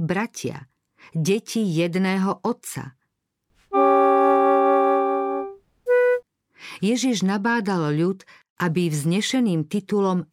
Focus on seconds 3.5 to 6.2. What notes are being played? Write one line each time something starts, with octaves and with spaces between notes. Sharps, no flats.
C#4 G4
B4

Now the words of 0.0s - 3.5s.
bratia, deti jedného otca.